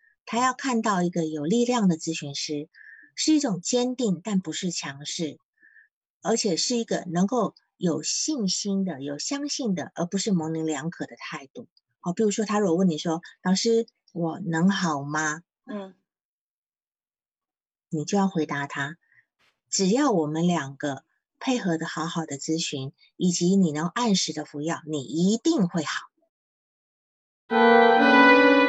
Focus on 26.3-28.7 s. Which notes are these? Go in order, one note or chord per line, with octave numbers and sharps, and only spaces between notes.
A#3 A4 B4 G5
C#4 D4 B4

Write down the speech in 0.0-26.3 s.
他要看到一个有力量的咨询师，是一种坚定但不是强势，而且是一个能够有信心的、有相信的，而不是模棱两可的态度。好，比如说他如果问你说：“老师，我能好吗？”嗯你就要回答他，只要我们两个配合的好好的咨询，以及你能按时的服药，你一定会好，